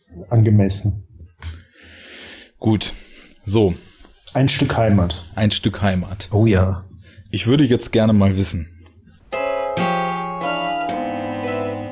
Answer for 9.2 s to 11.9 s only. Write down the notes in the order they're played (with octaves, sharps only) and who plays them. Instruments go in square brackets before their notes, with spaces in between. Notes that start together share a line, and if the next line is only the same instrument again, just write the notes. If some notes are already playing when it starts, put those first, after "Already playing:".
[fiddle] C#4 B4 [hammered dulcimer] G#4 [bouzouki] C5 E5
[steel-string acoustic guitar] F3 C#5 [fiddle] G4
[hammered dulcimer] E3 D4 [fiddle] B4 F6 [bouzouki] E5 F5
[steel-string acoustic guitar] G#2 [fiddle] B3 C4
[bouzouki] B4 E5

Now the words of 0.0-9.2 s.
angemessen. Gut. So, Ein Stück Heimat. ein Stück Heimat. Oh ja. Ich würde jetzt gerne mal wissen,